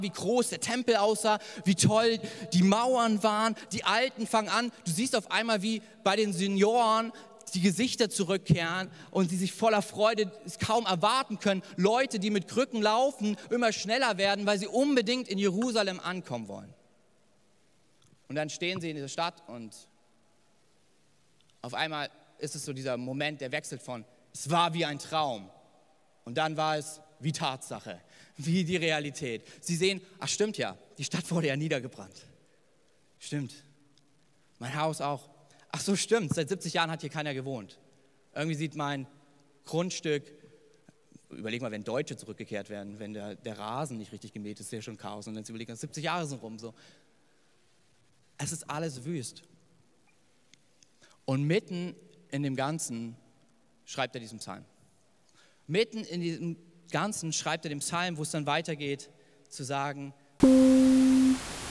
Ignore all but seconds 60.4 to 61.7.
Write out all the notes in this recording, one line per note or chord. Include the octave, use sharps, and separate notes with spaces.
C4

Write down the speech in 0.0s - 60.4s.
wie groß der Tempel aussah, wie toll die Mauern waren. Die Alten fangen an, du siehst auf einmal, wie bei den Senioren die Gesichter zurückkehren und sie sich voller Freude kaum erwarten können. Leute, die mit Krücken laufen, immer schneller werden, weil sie unbedingt in Jerusalem ankommen wollen. Und dann stehen sie in dieser Stadt und auf einmal ist es so dieser Moment, der wechselt von, es war wie ein Traum und dann war es wie Tatsache, wie die Realität. Sie sehen, ach stimmt ja, die Stadt wurde ja niedergebrannt. Stimmt. Mein Haus auch. Ach so, stimmt, seit 70 Jahren hat hier keiner gewohnt. Irgendwie sieht mein Grundstück, überleg mal, wenn Deutsche zurückgekehrt werden, wenn der, der Rasen nicht richtig gemäht ist, ist ja schon Chaos. Und dann überlegen, 70 Jahre sind rum. So. Es ist alles wüst. Und mitten in dem Ganzen schreibt er diesen Psalm. Mitten in diesem Ganzen schreibt er den Psalm, wo es dann weitergeht, zu sagen,